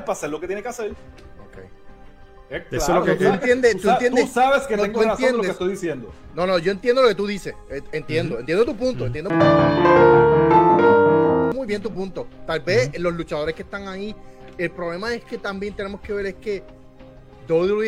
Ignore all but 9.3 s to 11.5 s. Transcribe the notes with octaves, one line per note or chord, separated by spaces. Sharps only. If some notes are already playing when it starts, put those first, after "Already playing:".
Already playing: E3
D2 D5
D2
F3
C5
D2 A#4
D2
E3
F3 A4
G2
A#4
G2
E3
F2